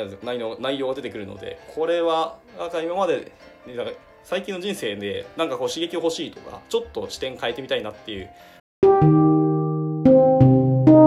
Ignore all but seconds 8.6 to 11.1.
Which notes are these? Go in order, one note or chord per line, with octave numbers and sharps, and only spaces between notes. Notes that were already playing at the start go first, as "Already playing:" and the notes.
G4
D#3
C4
C3
D#4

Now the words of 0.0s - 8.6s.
内容内容が出てくるのでこれはなんか今までなんか最近の人生でなんかこう刺激欲しいとかちょっと視点変えてみたいなっていう